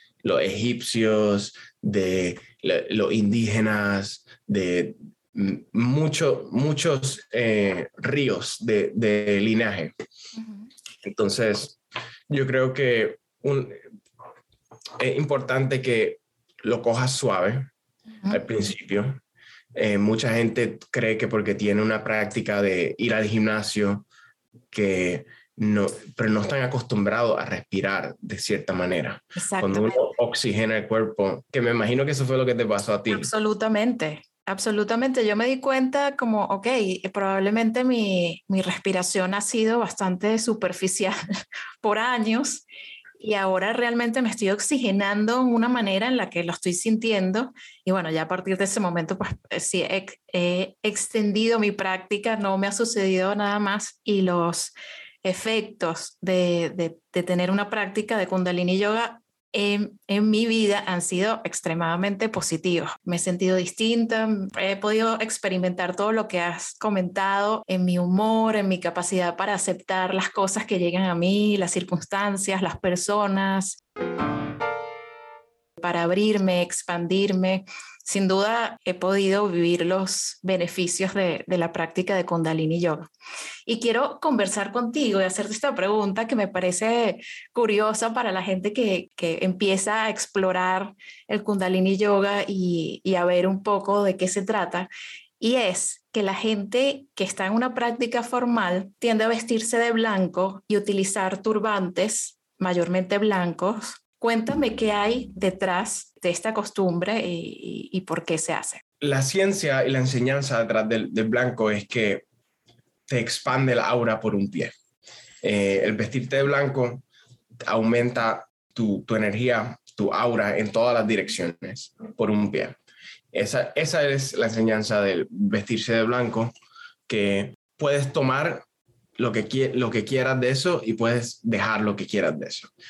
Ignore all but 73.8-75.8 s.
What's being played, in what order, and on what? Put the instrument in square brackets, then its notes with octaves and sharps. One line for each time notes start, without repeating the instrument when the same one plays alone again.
[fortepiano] F3 B3 G#4
B1 A2 D3 D4 C6 E6
A4 A#4 D5 F5 A5